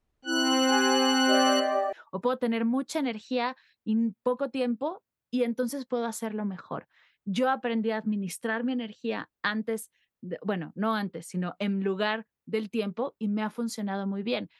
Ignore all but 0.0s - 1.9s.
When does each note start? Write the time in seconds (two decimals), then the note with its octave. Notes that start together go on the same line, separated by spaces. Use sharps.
0.25 C4 E4 F#6
0.68 G4 G#5
1.27 G4 D5 D#5